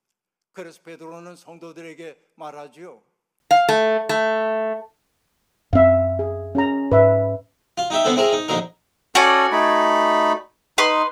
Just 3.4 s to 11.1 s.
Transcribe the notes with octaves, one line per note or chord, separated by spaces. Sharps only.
F5
A3
A3
F#2 C4 E5 F5
G#4
C#4 G#4 A#5
G#2 B4 E5
F4
D#4 G4 E5
D3 B3 C4 A4
C4 E4 G#4 A#4
D#4
A#1 D3 D#4 A#4
C#4 F#4 A4 D5 G#5
A3 D#4 B5
D#4 B4 C6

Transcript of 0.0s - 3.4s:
그래서 베드로는 성도들에게 말하지요.